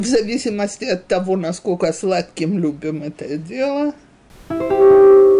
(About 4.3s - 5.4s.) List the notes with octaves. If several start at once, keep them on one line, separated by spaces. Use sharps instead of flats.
E4
C5
G4
C#5
D#4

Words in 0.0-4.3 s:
в зависимости от того, насколько сладким любим это дело,